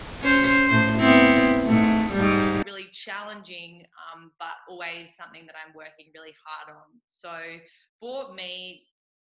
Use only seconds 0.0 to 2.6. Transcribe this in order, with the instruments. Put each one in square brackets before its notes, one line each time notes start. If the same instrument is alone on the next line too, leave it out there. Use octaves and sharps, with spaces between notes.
[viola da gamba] C#4 C5
A2 C5
B3 C4 E4
G#2 A3
G#2 G3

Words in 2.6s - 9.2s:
really challenging, um, but always something that I'm working really hard on. So, for me,